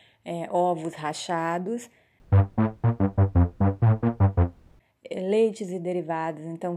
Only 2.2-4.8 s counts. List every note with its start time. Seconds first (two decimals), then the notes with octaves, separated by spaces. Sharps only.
2.32 G2
2.58 A2
2.84 A#2
3.00 G2
3.18 G2
3.35 F2
3.60 G2
3.82 A#2
3.86 A2
4.03 A#2
4.20 G2
4.37 F2